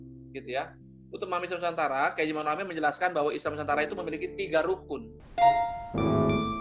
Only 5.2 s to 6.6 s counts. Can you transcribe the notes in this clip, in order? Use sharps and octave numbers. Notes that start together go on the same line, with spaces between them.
F5 A#5
G#1 E2 A2 D6
D6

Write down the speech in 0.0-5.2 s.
gitu ya. Untuk memahami Islam Nusantara, Kiai Haji Amin menjelaskan bahwa Islam Nusantara itu memiliki tiga rukun,